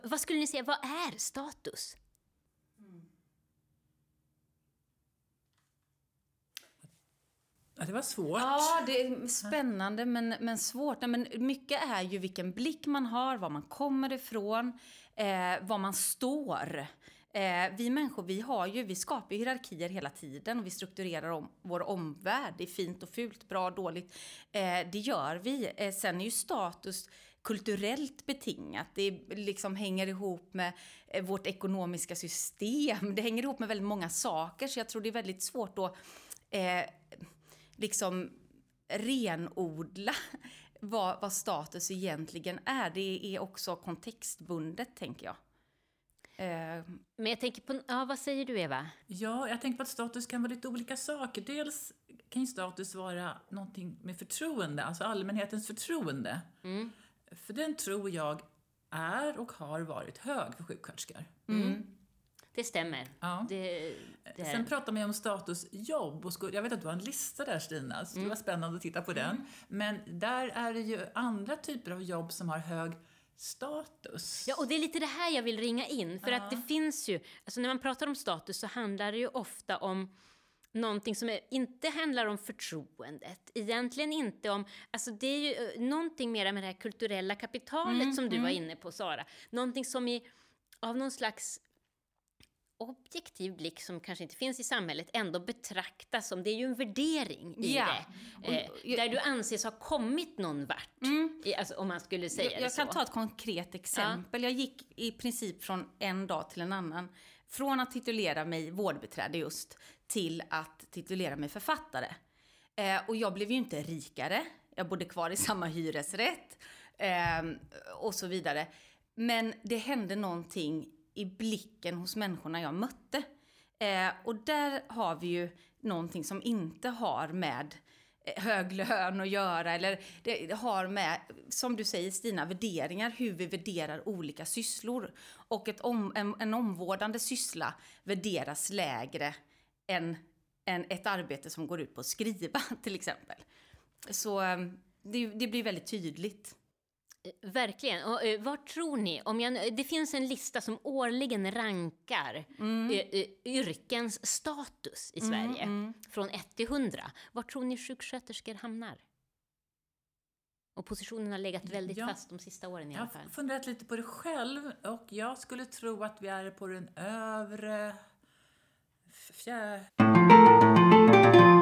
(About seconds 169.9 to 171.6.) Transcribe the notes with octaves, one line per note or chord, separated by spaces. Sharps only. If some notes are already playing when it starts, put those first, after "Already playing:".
A2
F3
A3 A#4
A2
A2
F3
A3 A4
A#2
G4
A#2
F4
F3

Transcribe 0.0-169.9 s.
Vad skulle ni säga, vad är status? Mm. Ja, det var svårt. Ja, det är spännande men, men svårt. Nej, men mycket är ju vilken blick man har, var man kommer ifrån, eh, var man står. Eh, vi människor, vi har ju, vi skapar hierarkier hela tiden och vi strukturerar om vår omvärld. Det är fint och fult, bra och dåligt. Eh, det gör vi. Eh, sen är ju status kulturellt betingat. Det liksom hänger ihop med eh, vårt ekonomiska system. Det hänger ihop med väldigt många saker så jag tror det är väldigt svårt att eh, liksom renodla vad, vad status egentligen är. Det är också kontextbundet, tänker jag. Men jag tänker på, ja, vad säger du Eva? Ja, jag tänker på att status kan vara lite olika saker. Dels kan ju status vara någonting med förtroende, alltså allmänhetens förtroende. Mm. För den tror jag är och har varit hög för sjuksköterskor. Mm. Det stämmer. Ja. Det, det Sen pratar man ju om statusjobb. Och jag vet att du har en lista där Stina, så det mm. var spännande att titta på den. Mm. Men där är det ju andra typer av jobb som har hög status. Ja, och det är lite det här jag vill ringa in. För ja. att det finns ju, alltså när man pratar om status så handlar det ju ofta om någonting som är, inte handlar om förtroendet. Egentligen inte om, alltså det är ju eh, någonting mer med det här kulturella kapitalet mm, som du mm. var inne på Sara. Någonting som är av någon slags objektiv blick som kanske inte finns i samhället ändå betraktas som, det är ju en värdering i ja. det. Eh, och, där du anses ha kommit någon vart, mm. i, alltså, om man skulle säga jag, jag det så. Jag kan ta ett konkret exempel. Ja. Jag gick i princip från en dag till en annan. Från att titulera mig vårdbiträde just, till att titulera mig författare. Eh, och jag blev ju inte rikare. Jag bodde kvar i samma hyresrätt eh, och så vidare. Men det hände någonting i blicken hos människorna jag mötte. Eh, och där har vi ju någonting som inte har med eh, hög lön att göra eller det har med, som du säger Stina, värderingar, hur vi värderar olika sysslor. Och ett om, en, en omvårdande syssla värderas lägre än, än ett arbete som går ut på att skriva till exempel. Så eh, det, det blir väldigt tydligt. Verkligen. Och, uh, vad tror ni? Om jag, det finns en lista som årligen rankar mm. uh, yrkens status i mm, Sverige mm. från 1 till 100. Var tror ni sjuksköterskor hamnar? Och positionen har legat väldigt Ja. fast de sista åren i Jag alla har fall. funderat lite på det själv och jag skulle tro att vi är på den övre fjär,